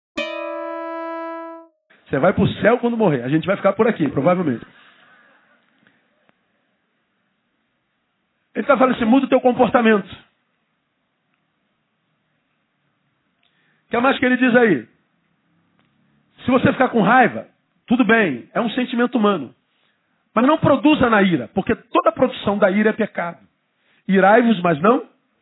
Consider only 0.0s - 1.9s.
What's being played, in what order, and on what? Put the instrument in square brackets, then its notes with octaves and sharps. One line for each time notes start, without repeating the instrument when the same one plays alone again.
[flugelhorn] E4 [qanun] D5 D#5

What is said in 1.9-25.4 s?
Você vai para o céu quando morrer. A gente vai ficar por aqui, provavelmente. Ele está falando assim, muda o teu comportamento. O que mais que ele diz aí? Se você ficar com raiva, tudo bem, é um sentimento humano. Mas não produza na ira, porque toda produção da ira é pecado. Irai-vos, mas não.